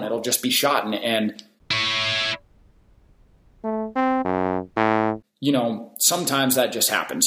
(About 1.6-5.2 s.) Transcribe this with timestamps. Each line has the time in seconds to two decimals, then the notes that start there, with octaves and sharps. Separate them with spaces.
1.71 E4 C#5
3.64 A3
3.96 C4
4.25 F#2
4.76 A2